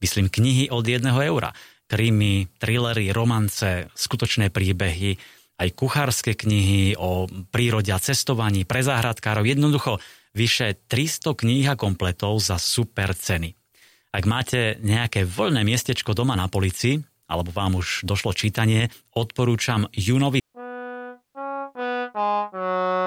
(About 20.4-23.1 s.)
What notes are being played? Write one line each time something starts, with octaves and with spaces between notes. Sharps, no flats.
B3
C#4
B3
G#3
F#3